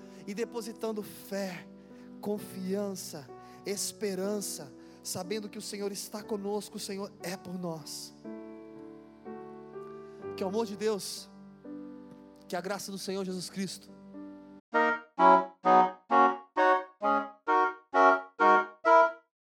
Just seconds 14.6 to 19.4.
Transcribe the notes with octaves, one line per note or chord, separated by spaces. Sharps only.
A#3 D#4 A#4 D#5
F#3 C#4 E4
F#3 B3 D#4 G#4
A#3 C#4 F#4
D#4 F#4 C#5 F#5
G#3 C#4 G#4
D#4 F#4 A#4
C#4 F#4 A#4 E5
G#3 D#4 F#4 A#4
E4 A#4 E5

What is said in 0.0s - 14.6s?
e depositando fé, confiança, esperança, sabendo que o Senhor está conosco, o Senhor é por nós. Que o amor de Deus, que a graça do Senhor Jesus Cristo,